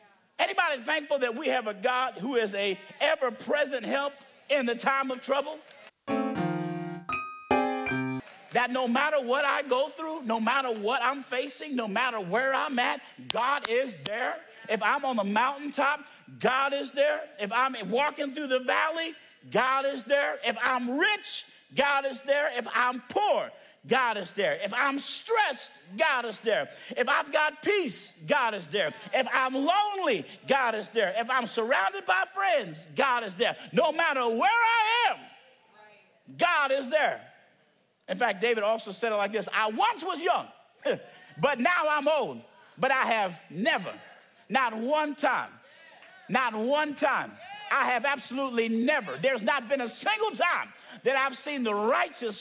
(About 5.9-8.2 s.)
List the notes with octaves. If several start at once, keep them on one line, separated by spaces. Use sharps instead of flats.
A3 C4 C#4 C#5
D#3 F3
D#6 D#7
C4 G#4 D5 G5 G#5
C3 G6 D7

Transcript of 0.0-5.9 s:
Anybody thankful that we have a God who is a ever-present help in the time of trouble?